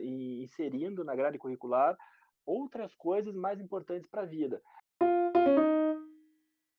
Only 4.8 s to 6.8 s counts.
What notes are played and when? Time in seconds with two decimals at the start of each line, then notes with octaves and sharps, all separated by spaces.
5.01 F4
5.35 F4
5.46 C#4
5.57 D#4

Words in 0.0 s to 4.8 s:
inserindo na grade curricular outras coisas mais importantes para a vida.